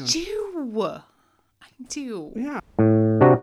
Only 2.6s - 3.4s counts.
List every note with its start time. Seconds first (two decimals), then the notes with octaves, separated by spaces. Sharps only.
2.79 A2
3.21 C3 D4 F#4 A#5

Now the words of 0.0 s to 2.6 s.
do. I do. Yeah.